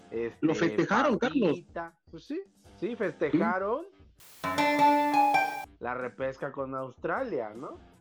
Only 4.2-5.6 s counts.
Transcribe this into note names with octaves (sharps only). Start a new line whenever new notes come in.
F#2
D4
D4
G#5
G5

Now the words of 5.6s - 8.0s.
la repesca con Australia, ¿no?